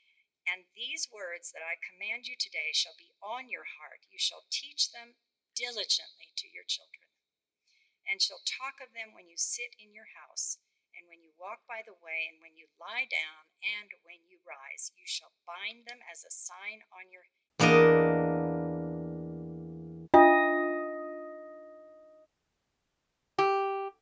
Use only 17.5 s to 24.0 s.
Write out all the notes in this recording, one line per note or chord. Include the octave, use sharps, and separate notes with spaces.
E2 A#3 D4 A#4 D#5
D4 F4 D#5 E5
G4